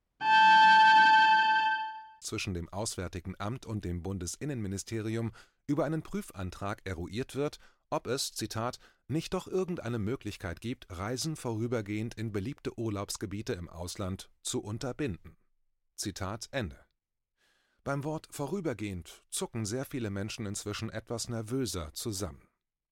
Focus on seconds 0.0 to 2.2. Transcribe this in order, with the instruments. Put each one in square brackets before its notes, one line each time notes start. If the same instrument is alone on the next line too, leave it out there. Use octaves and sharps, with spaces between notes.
[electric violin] A5 G6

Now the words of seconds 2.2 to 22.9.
zwischen dem Auswärtigen Amt und dem Bundesinnenministerium über einen Prüfantrag eruiert wird, ob es, Zitat, nicht doch irgendeine Möglichkeit gibt, Reisen vorübergehend in beliebte Urlaubsgebiete im Ausland zu unterbinden. Zitat Ende. Beim Wort vorübergehend zucken sehr viele Menschen inzwischen etwas nervöser zusammen.